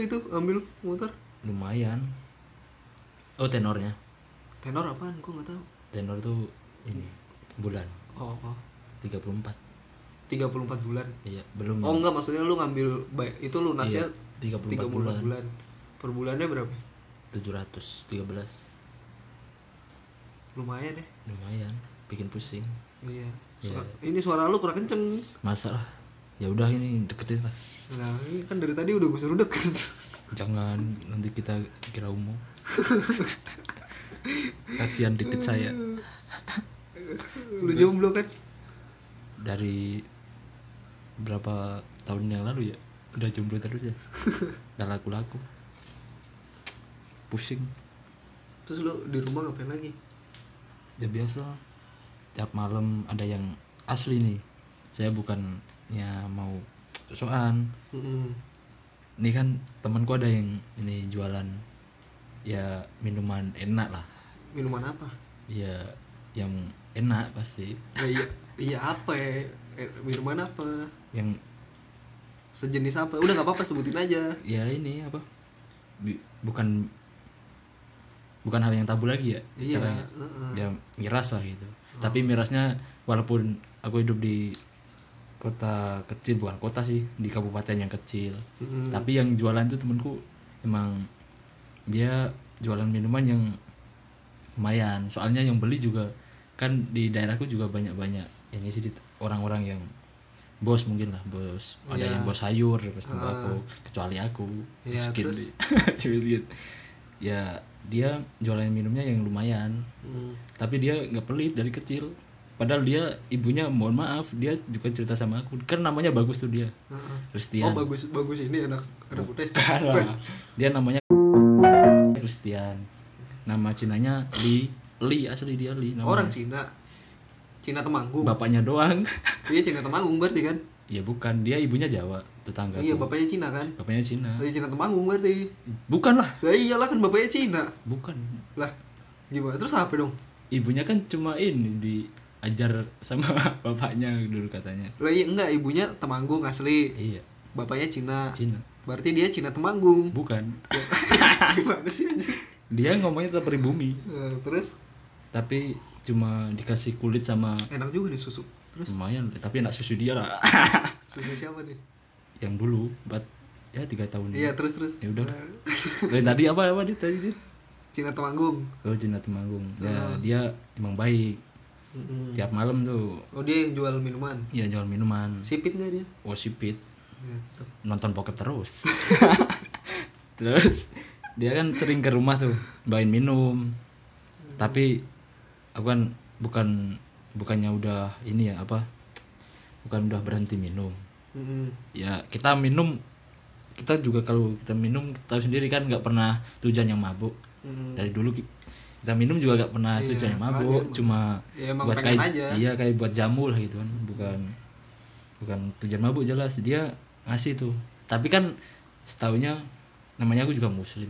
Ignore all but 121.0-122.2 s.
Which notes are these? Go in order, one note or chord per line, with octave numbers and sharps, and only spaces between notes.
F3
A#2
F#3 F#5
F5
A#2 D#5